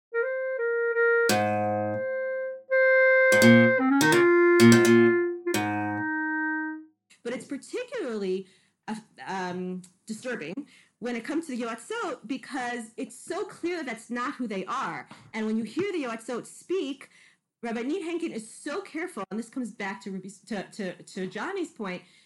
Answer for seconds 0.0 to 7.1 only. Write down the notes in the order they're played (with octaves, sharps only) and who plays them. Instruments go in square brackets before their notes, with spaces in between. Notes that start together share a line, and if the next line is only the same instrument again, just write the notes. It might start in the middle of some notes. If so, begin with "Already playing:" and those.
[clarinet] A#4
C5
A#4
A#4
[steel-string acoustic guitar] G#2 [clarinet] C5
[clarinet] C5
[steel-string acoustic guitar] G#2
A#2
[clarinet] C4
C#4
[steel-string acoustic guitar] D#3 [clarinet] D#4
[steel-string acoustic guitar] C#3 [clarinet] F4
[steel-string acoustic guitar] A#2
G#2
A#2
[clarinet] F4
[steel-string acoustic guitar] G#2 [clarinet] D#4